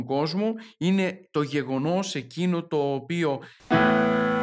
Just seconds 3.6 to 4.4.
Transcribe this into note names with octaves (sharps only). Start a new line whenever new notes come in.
A2 E3 B3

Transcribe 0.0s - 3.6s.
κόσμο είναι το γεγονός εκείνο το οποίο